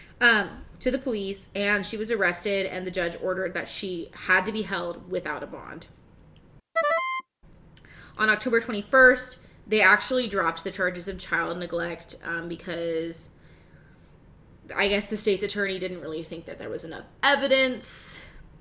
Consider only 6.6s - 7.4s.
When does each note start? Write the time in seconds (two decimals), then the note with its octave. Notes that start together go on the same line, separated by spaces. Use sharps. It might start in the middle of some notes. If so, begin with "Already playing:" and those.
6.76 E5
6.83 D5
6.90 E5
6.97 C6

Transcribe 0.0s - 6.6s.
Um, to the police, and she was arrested, and the judge ordered that she had to be held without a bond.